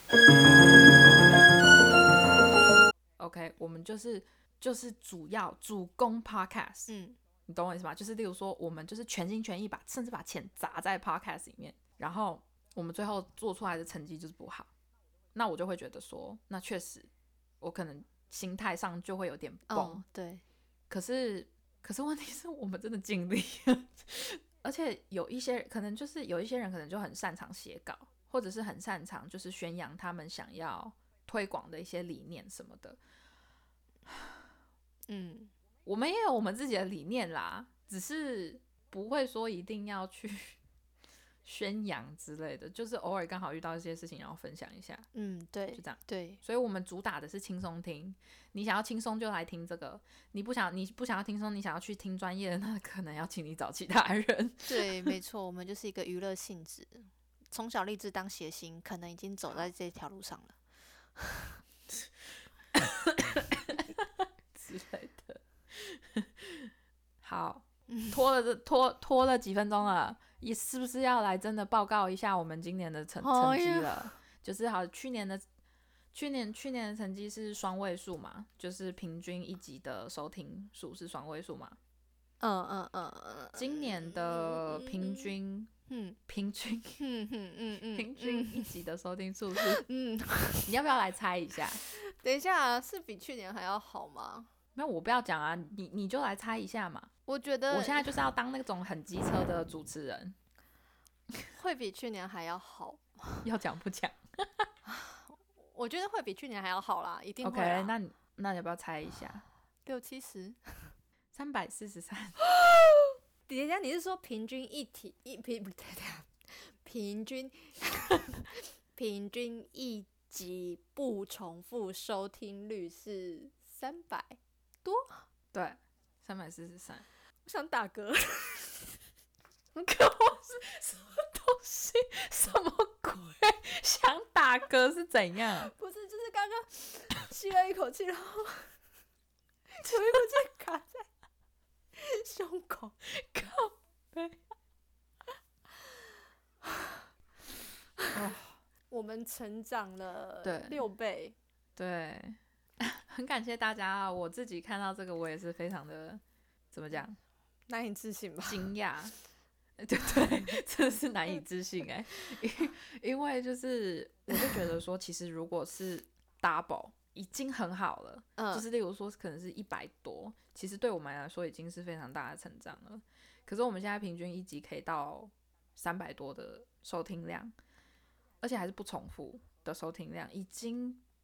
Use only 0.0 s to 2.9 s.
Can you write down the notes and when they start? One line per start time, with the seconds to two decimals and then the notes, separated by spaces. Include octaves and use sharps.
0.13 A#3 G#6
0.28 C#3
0.44 D#2
0.59 F3
0.73 A#3
0.88 C#3
1.04 D#2
1.19 F3
1.33 F4 G#6
1.49 F3
1.63 F2 F#6
1.79 A#3
1.93 F4 F6
2.08 F3
2.24 F2
2.38 A#3
2.53 G#4 F6
2.69 G#3